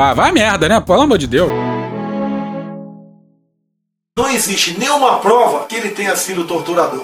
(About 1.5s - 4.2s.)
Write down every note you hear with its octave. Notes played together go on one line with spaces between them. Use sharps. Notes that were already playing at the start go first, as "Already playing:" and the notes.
Already playing: B2 G3 B3 E4 A4
E3 G#3 C#4